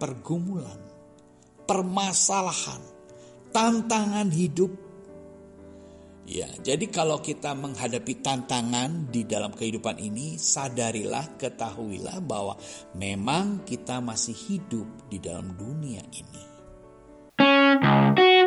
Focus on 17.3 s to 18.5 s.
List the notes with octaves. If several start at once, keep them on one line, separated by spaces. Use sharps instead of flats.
C#4
C#2
F#4